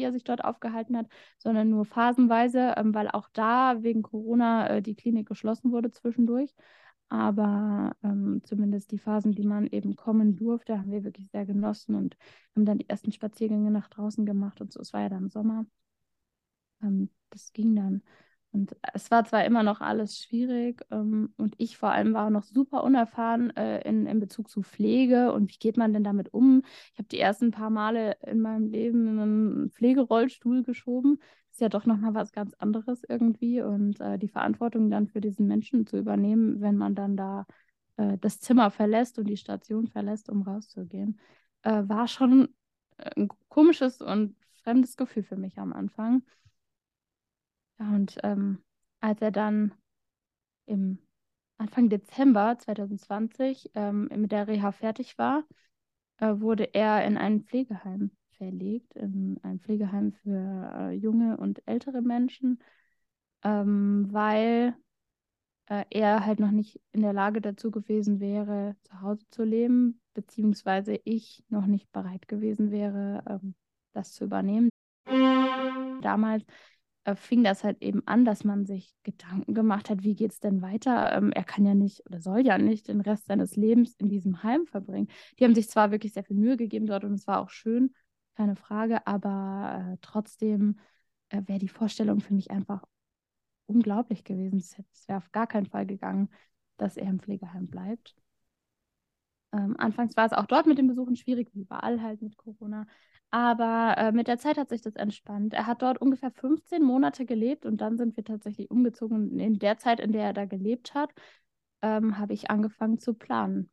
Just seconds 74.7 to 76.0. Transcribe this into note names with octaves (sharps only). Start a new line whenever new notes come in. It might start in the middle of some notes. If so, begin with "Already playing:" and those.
C4